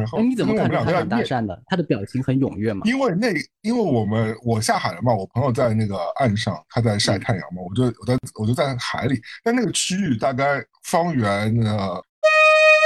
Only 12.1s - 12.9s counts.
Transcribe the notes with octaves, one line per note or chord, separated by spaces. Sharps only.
D#5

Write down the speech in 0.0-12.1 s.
然后你怎么看她想搭讪的？她的表情很踊跃嘛？因为那因为我们我下海了嘛，我朋友在那个岸上，他在晒太阳嘛，我就我在我就在海里，但那个区域大概方圆呢。